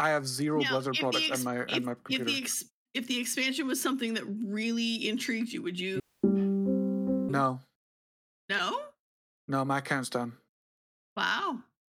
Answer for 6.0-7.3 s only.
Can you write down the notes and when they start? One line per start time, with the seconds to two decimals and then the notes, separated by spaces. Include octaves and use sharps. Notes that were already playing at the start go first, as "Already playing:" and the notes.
6.23 G3
6.66 C4
7.07 C4